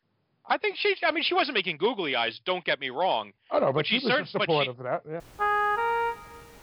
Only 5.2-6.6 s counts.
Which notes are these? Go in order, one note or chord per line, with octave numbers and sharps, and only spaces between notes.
G#4
A#4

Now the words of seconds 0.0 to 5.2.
I think she. I mean, she wasn't making googly eyes. Don't get me wrong. Oh no, but, but she she was cer- but supportive of that. Yeah.